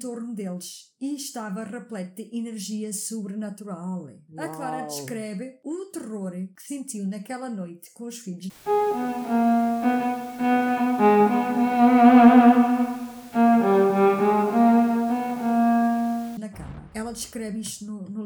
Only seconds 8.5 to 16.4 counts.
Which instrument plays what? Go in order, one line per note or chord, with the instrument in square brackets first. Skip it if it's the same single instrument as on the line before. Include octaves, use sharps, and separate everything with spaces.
[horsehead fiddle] G#4
B3
A#3
B3
B3
G#3
B3
B3
A#3
G3
G3
G#3
A#3
B3
A#3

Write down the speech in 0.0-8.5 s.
torno deles e estava repleta de energia sobrenatural. A Clara descreve o terror que sentiu naquela noite com os filhos